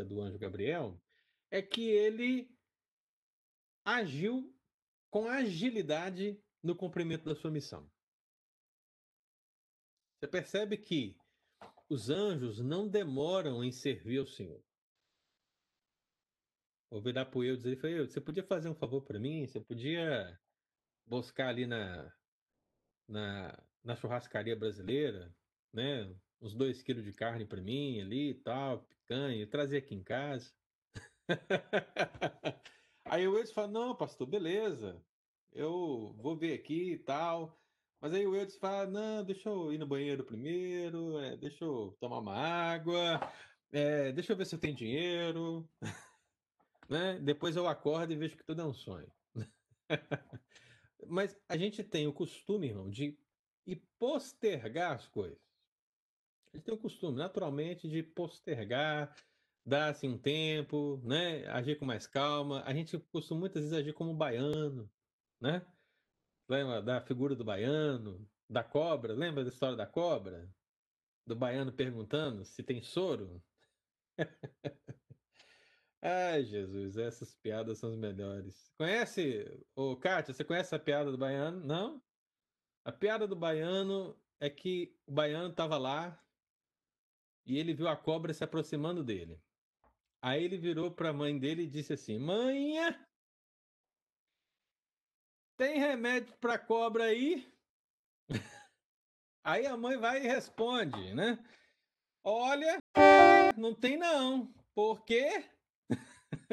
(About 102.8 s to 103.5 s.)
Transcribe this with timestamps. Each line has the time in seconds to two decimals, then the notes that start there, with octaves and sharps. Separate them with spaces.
102.97 D4 G4
103.18 F4